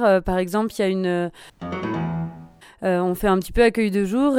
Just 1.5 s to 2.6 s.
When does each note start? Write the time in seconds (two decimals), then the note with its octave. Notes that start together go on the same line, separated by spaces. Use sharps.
1.61 F2
1.72 F#3
1.83 A2
1.94 E2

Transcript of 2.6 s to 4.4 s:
on fait un petit peu accueil de jour.